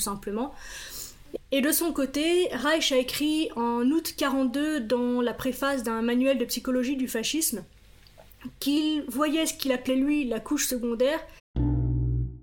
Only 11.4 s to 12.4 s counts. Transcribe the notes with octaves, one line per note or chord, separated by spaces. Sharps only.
B1 D4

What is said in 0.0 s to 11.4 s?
simplement. Et de son côté, Reich a écrit en août 42 dans la préface d'un manuel de psychologie du fascisme qu'il voyait ce qu'il appelait lui la couche secondaire